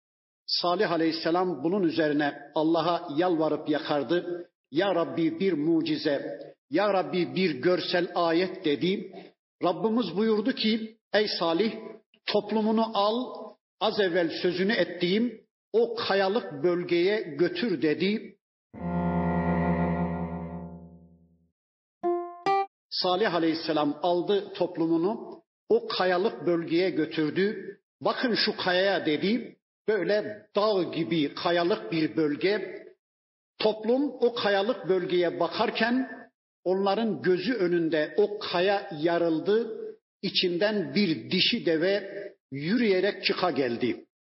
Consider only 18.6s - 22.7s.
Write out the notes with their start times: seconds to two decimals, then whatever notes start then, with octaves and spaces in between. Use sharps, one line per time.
18.77 E2 F3
22.03 F4
22.46 G4